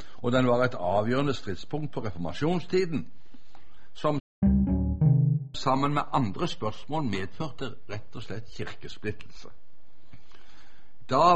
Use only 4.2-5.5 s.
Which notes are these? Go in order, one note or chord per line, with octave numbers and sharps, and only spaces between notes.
C#2 G3
D1 F#3 C#4
C3 D#3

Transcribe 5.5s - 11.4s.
sammen med andre spørsmål medførte rett og slett kirkesplittelse. Da